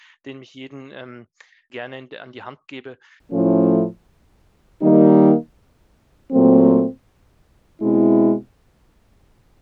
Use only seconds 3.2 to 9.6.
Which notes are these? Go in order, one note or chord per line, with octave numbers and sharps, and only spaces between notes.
A2 F3 A3 C#4 E4
D#3 G3 A#3 D#4
A#2 F#3 A3 C4
B2 G#3 C4 E4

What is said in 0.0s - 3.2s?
den ich jedem ähm, gerne an die Hand gebe.